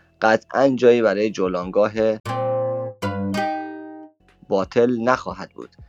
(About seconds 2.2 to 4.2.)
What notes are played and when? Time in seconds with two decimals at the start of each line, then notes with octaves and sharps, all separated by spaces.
2.26 A#2 C4
3.02 G2 B4 F5
3.34 D#4 G4